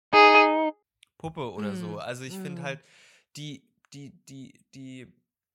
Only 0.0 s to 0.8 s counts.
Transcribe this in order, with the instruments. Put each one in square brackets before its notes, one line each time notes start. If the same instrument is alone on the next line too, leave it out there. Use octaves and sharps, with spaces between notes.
[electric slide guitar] D#4 [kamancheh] G#4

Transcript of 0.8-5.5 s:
Puppe oder Mm, so. Also ich finde mm. halt die, die, die, die,